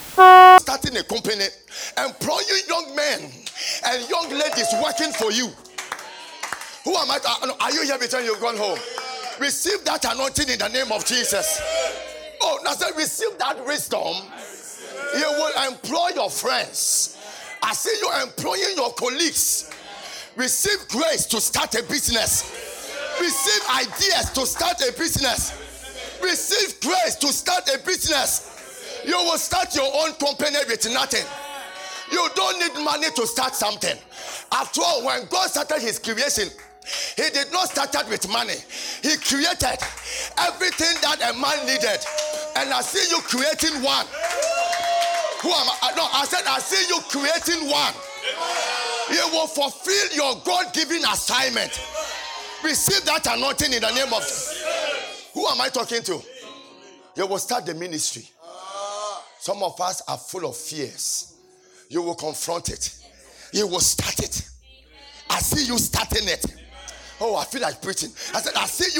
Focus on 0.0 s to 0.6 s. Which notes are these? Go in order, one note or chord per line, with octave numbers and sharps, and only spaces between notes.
F#4